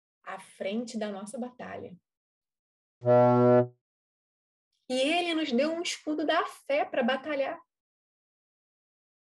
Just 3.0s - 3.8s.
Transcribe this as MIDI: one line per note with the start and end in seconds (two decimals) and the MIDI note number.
3.04 3.59 47